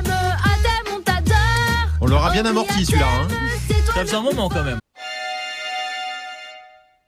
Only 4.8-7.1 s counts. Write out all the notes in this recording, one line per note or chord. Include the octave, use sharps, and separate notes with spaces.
D#5 F#5 F6 A6 C7